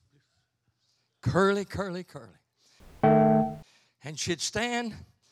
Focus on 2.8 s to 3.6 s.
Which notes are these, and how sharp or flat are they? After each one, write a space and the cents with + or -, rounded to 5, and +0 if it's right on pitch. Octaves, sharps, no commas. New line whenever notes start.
D#3 -20 A3 +0 G5 -40